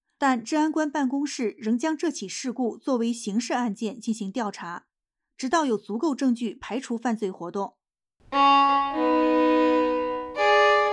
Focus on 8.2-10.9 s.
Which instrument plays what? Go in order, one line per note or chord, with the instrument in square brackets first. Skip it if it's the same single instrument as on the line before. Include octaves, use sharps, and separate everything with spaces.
[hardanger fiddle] C#4
B3 D#4
G#4 D5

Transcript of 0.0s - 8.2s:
但治安官办公室仍将这起事故作为刑事案件进行调查，直到有足够证据排除犯罪活动。